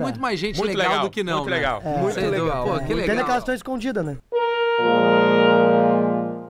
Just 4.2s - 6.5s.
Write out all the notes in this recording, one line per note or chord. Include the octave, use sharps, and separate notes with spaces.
A#4
A#2 F3 G#3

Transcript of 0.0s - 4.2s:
muito mais gente Muito legal, legal, do que não, muito né? legal. Muito Sem dúvida. legal. Pô, Muito que Pena que legal. elas estão escondidas, né?